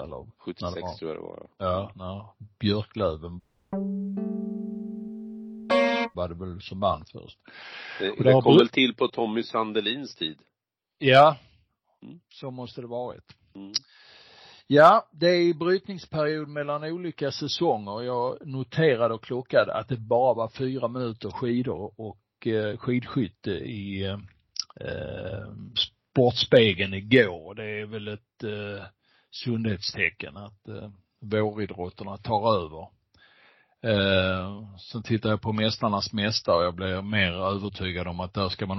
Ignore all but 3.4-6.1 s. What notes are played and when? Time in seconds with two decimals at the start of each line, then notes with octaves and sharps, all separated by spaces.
3.73 G3 G#4
4.17 A3 G4
5.71 A#3 B3 C#5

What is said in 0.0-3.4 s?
eller? när 76 det var. tror jag det var. Ja, när Björklöven